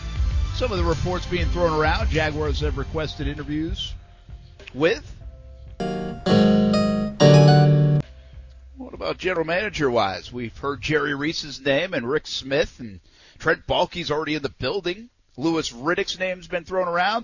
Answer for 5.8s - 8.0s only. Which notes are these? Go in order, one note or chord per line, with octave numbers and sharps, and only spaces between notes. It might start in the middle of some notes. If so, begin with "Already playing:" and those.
Already playing: D#2 D#3 F#3 F5
G#2 D#3 F#3
D#5
D#2 D3 F#3 A#5
G#5
F#5